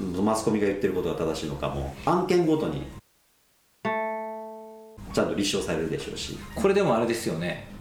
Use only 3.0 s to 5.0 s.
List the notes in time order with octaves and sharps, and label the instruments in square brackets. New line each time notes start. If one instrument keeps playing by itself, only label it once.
[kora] A3